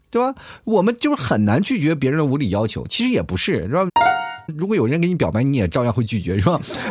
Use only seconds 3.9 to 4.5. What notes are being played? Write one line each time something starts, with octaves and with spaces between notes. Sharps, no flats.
F5 F#5 A#5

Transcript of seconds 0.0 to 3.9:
对吧？我们就是很难拒绝别人的无理要求。其实也不是，是吧？